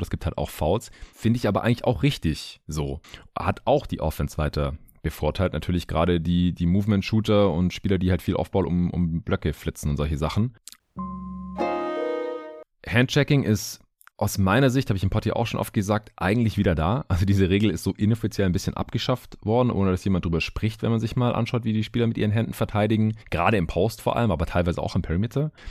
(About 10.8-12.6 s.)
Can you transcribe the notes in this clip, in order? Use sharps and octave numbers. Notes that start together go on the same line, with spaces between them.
C#2 F#3 C6
C#4 D#4 F4 C5 G#5
A#4 B4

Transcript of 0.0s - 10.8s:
Das gibt halt auch Fouls. Finde ich aber eigentlich auch richtig so. Hat auch die Offense weiter bevorteilt natürlich gerade die, die Movement-Shooter und Spieler, die halt viel Offball um, um Blöcke flitzen und solche Sachen.